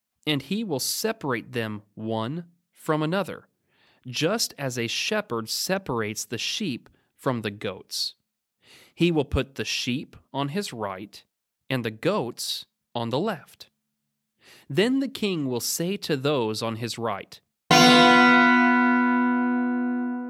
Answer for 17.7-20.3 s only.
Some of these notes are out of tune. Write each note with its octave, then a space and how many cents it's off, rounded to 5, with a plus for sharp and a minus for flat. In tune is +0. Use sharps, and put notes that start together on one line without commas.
B3 +0 F4 -10